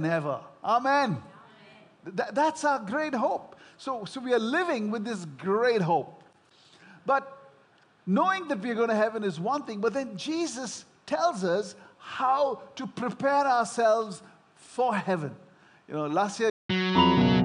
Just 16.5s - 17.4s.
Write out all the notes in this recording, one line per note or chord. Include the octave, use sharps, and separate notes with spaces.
F#3
F2 A#5 B5 F7
C#2 F#2 B2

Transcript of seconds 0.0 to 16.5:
ever. Amen. Th- that's our great hope. So, so we are living with this great hope. But knowing that we're going to heaven is one thing, but then Jesus tells us how to prepare ourselves for heaven. You know, last year